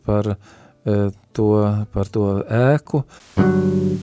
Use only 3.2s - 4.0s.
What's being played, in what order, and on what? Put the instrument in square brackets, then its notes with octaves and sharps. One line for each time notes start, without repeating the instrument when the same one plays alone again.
[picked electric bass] G1 G2 D3 F#3